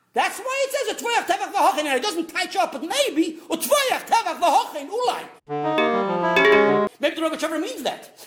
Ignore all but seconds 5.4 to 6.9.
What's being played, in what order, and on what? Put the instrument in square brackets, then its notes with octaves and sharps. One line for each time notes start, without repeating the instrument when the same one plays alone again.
[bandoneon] D3
D#4
[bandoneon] A#3 [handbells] G4
[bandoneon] G3
F3
E4
[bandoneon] C#4 [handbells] G4
[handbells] G#4
[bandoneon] G#3 [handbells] G4
[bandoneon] D3